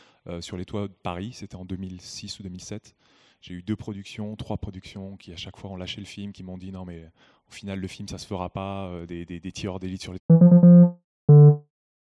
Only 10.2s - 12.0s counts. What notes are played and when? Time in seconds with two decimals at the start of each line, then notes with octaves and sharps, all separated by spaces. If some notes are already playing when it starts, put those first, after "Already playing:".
10.30 E3
10.41 F3
10.51 F3
10.63 F3
11.29 D3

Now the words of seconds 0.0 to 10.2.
euh, sur les toits de Paris. C'était en 2006 ou 2007. J'ai eu deux productions, trois productions qui à chaque fois ont lâché le film, qui m'ont dit non mais au final le film ça se fera pas, euh, des, des, tireurs d'élite sur les